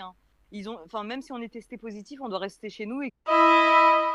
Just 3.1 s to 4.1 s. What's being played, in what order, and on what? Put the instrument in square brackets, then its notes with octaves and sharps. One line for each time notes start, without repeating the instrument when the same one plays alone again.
[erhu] E4 [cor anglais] D#5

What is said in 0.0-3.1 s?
Hein. Ils ont, enfin, même si on est testé positif, on doit rester chez nous et